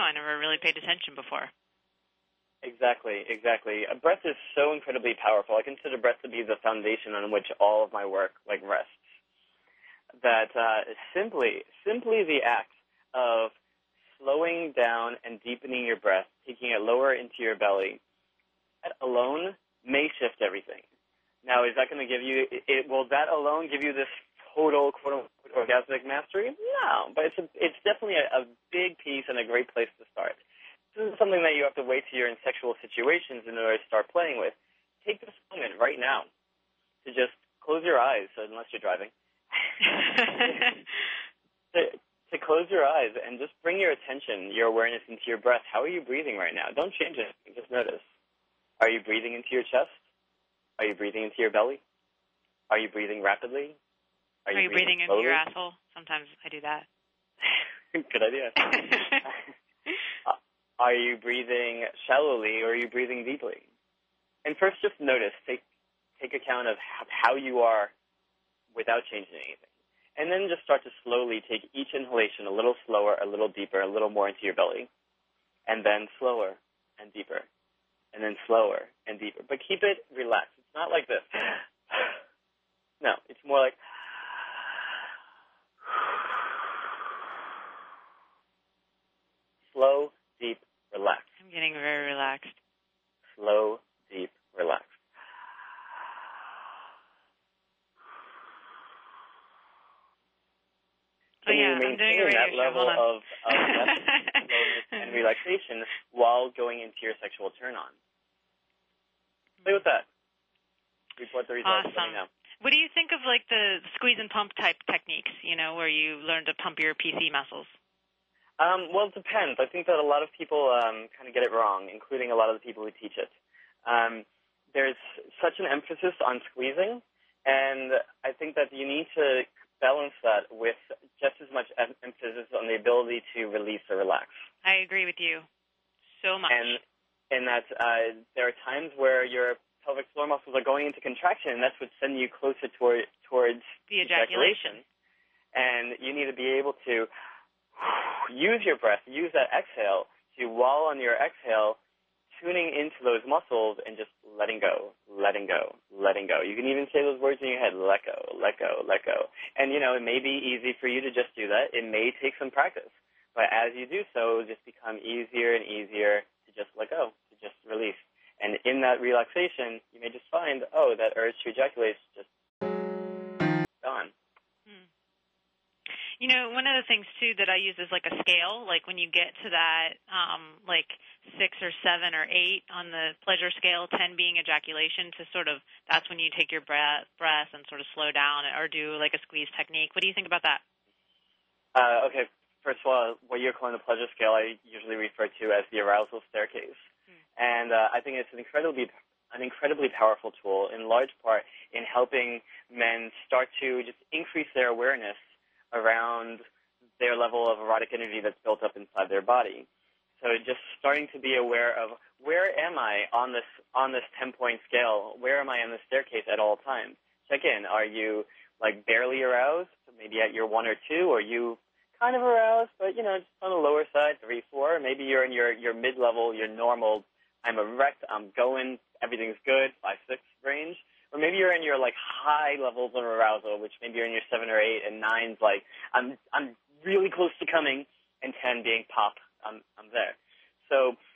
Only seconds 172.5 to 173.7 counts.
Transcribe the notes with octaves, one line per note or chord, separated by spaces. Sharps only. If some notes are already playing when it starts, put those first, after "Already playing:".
F#3 G#3
D#3 F3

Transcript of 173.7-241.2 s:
gone. Hmm. You know, one of the things too that I use is like a scale. Like when you get to that, um, like six or seven or eight on the pleasure scale, ten being ejaculation, to sort of that's when you take your breath, breath and sort of slow down or do like a squeeze technique. What do you think about that? Uh, okay, first of all, what you're calling the pleasure scale, I usually refer to as the arousal staircase, and uh, I think it's an incredibly an incredibly powerful tool, in large part in helping men start to just increase their awareness around their level of erotic energy that's built up inside their body. So just starting to be aware of where am I on this on this ten point scale? Where am I on the staircase at all times? Check in. Are you like barely aroused, maybe at your one or two, or you kind of aroused, but you know, just on the lower side, three, four. Maybe you're in your your mid level, your normal. I'm erect. I'm going. Everything's good. Five, six range. Or maybe you're in your like high levels of arousal, which maybe you're in your seven or eight, and nine's like I'm I'm really close to coming, and ten being pop. I'm I'm there. So